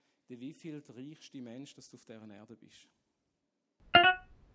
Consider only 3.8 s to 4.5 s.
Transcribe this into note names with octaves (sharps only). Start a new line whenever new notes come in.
F4 F5
F#4 F#5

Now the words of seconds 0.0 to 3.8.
wie viel der reichste Mensch, dass du auf dieser Erde bist.